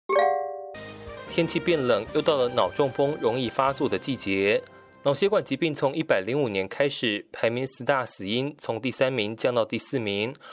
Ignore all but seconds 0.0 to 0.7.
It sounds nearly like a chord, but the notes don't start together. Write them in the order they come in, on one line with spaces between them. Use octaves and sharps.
G4 G#4 D5 F5 F#5